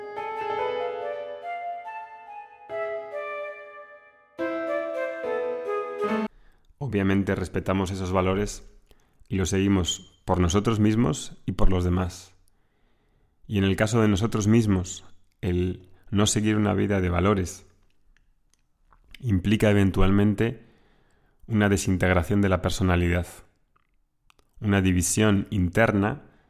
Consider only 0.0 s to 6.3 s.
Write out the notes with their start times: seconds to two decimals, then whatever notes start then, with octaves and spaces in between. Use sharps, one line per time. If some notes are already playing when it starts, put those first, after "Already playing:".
Already playing: G#4
0.17 A4 G#5
0.37 A5
0.41 G#4
0.50 A4
0.59 B4 G#5
0.79 F5
1.01 D5
1.43 F5
1.85 A5
2.27 G#5
2.70 G#4 E5
3.12 D5
4.38 E4 C5
4.67 D5
4.95 C5
5.23 B3 A4
5.66 G#4
5.99 G#3 G#4
6.08 A3 A4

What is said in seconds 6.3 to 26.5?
obviamente respetamos esos valores y los seguimos por nosotros mismos y por los demás. Y en el caso de nosotros mismos, el no seguir una vida de valores implica eventualmente una desintegración de la personalidad, una división interna